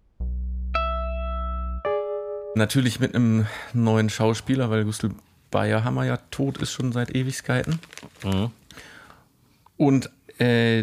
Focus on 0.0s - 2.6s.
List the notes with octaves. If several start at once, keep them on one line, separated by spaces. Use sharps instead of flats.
B1
E5
G#4 D5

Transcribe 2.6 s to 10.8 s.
natürlich mit einem neuen Schauspieler, weil Gustl Bayerhammer ja tot ist schon seit Ewigkeiten. Und äh,